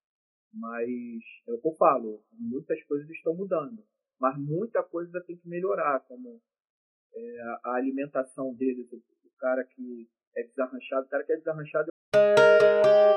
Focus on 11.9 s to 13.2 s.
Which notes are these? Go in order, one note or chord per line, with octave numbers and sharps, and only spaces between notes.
G#3
A#4
G#3
G4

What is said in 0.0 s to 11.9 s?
mas é o que eu falo, muitas coisas estão mudando mas muita coisa tem que melhorar, como é, a alimentação deles, o, o, cara que é desarranchado, o cara que é desarranchado